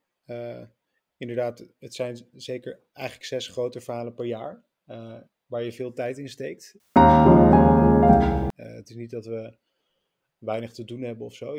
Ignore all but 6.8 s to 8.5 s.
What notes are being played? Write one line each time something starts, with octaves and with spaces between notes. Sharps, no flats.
D#2 A#5
C#3 F3 G#3
D#2 G#5
C#3 F3 G#3
F5
C2 G5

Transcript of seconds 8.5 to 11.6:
Eh, het is niet dat we weinig te doen hebben of zo.